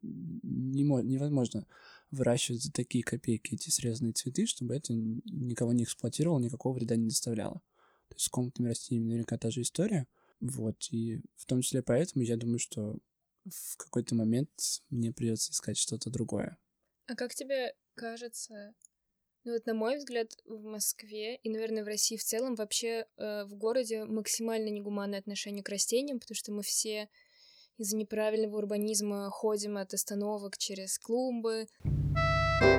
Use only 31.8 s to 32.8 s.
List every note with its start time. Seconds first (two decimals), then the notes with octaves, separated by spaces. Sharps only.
31.85 G1 C2 D3
32.16 E5
32.61 D2 A#2 E3 C4 G4 C5